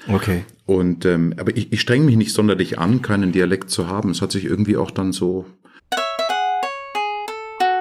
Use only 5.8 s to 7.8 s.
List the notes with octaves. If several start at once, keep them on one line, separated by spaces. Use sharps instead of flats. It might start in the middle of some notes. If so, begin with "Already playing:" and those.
F#5
C#5 E5
E5
G#4 F#5
C#5
G#4
A4
F#4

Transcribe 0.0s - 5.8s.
Okay. Und ähm, aber ich, ich streng mich nicht sonderlich an, keinen Dialekt zu haben. Es hat sich irgendwie auch dann so